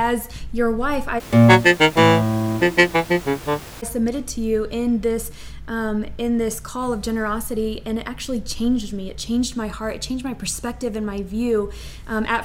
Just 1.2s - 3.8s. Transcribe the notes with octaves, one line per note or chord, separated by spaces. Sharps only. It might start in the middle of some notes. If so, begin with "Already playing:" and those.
A#2
F#3
F3
D#3
A2 E3
F3
F3
E3
F3
C#3
D3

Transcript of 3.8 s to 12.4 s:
submitted to you in this um, in this call of generosity, and it actually changed me. It changed my heart. It changed my perspective and my view. Um, at